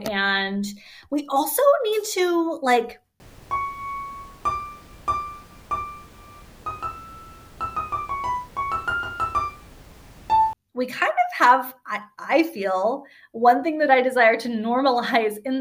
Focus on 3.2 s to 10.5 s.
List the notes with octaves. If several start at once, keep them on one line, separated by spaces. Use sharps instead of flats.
C#6
D6
D6
D6
D#6
E6
E6
D#6
D6
C#6
B5
C#6
E6
F6
F6
E6
D6
A5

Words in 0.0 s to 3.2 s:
And we also need to, like,